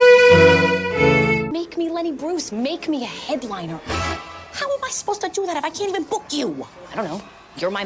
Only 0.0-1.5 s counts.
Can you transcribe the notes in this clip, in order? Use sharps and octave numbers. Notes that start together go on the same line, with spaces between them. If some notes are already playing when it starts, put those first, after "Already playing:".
Already playing: B4
F#2 E3
D2 C#3 E3 A4